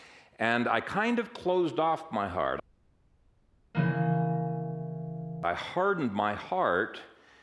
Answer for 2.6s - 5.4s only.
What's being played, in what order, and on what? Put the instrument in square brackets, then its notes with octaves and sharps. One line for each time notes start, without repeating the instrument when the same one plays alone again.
[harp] C#3 E3 A#3